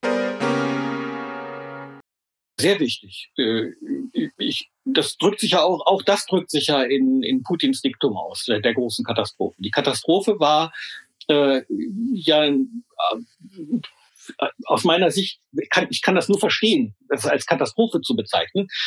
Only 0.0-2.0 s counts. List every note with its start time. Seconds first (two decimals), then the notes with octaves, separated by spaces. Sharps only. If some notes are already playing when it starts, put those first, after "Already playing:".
0.03 G3 B3 G#4 A#4 C5 D5
0.40 C#3 A#3 B3 C#4 G4 A#4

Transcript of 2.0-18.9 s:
Sehr wichtig. Äh, ich, das drückt sich ja auch, auch das drückt sich ja in, in Putins Diktum aus, der, der großen Katastrophe. Die Katastrophe war äh, ja aus meiner Sicht kann ich kann das nur verstehen, das als Katastrophe zu bezeichnen,